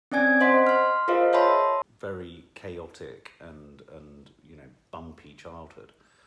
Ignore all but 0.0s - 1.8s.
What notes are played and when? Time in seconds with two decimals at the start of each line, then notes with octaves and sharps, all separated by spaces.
0.12 C4 C#4 D5 G#5 G#6
0.41 C5 D#5 F#5 C6 B6
0.67 C6 F6
1.08 F4 G#4 A#4 C5 D#5 F5
1.33 C#5 E5 A5 B5 C6